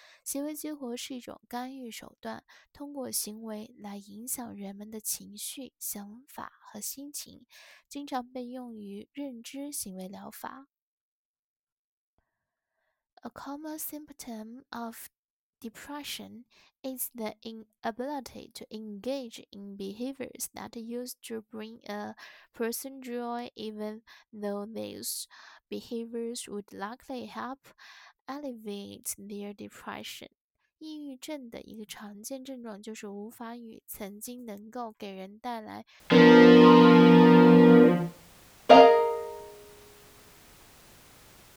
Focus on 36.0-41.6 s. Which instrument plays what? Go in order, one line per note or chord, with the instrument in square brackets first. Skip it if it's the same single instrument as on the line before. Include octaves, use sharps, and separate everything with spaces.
[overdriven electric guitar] F3 [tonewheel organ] B3 D4 A#4
[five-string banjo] G#4 A#4 D#5 F5 A#5